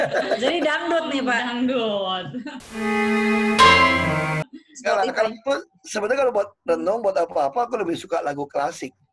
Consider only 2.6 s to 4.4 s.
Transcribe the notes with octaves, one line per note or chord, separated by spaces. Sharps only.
A3 G#4
F2 C4 E4 C#5 C6
D#3